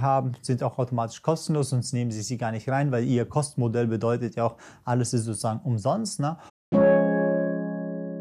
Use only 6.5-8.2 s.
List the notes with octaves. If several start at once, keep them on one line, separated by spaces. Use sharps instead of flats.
F3 G#3 C#4 C#5